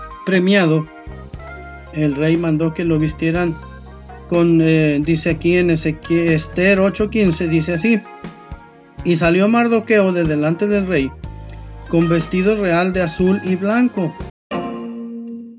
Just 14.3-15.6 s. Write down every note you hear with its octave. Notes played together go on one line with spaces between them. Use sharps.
F3 A#3 C4 D5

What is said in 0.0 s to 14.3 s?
premiado. El rey mandó que lo vistieran con, eh, dice aquí en Ezequiel, Esther 8:15, dice así. Y salió Mardoqueo de delante del rey con vestido real de azul y blanco